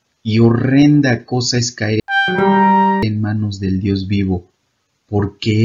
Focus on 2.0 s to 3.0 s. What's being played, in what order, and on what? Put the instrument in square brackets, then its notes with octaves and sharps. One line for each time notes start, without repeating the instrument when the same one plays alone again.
[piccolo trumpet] G5
[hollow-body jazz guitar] F#3
[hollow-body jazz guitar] G3 [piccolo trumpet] A#5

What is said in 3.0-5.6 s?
en manos del Dios vivo, porque